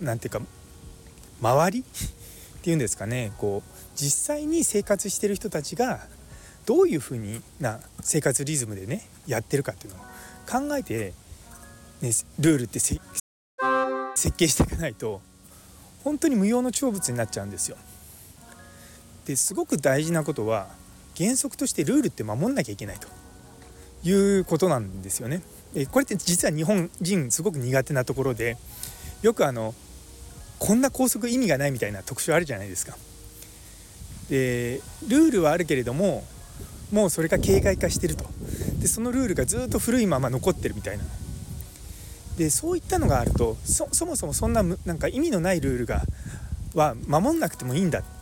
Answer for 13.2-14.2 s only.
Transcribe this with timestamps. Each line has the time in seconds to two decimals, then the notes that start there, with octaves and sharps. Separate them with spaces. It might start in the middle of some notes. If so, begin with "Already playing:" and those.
13.59 C4 G4 C5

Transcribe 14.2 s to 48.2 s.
計していかないと本当に無用の長物になっちゃうんですよ。ですごく大事なことは原則としてルールって守んなきゃいけないということなんですよね。これって実は日本人すごく苦手なところでよくあのこんな校則意味がないみたいな特徴あるじゃないですか。でルールはあるけれどももうそれが形骸化してるとでそのルールがずっと古いまま残ってるみたいなでそういったのがあるとそもそもそんななんか意味のないルールがは守んなくてもいいんだっ